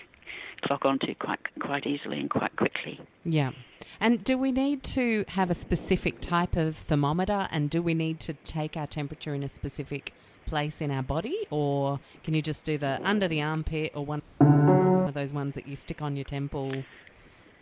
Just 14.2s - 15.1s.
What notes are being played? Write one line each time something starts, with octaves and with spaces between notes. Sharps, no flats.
D3
F#3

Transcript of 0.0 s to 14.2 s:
clock onto quite quite easily and quite quickly. Yeah. And do we need to have a specific type of thermometer and do we need to take our temperature in a specific place in our body or can you just do the under the armpit or one